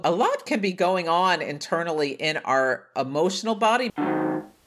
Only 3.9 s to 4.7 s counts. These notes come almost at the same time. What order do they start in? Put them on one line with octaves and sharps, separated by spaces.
D3 F#3 G#2 D#3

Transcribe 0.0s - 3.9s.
a lot can be going on internally in our emotional body.